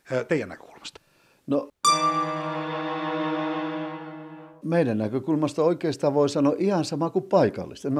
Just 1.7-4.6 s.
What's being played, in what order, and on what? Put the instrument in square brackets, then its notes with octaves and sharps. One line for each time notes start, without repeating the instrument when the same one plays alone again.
[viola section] D#3 E3 [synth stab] D6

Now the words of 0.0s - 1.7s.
teidän näkökulmasta? No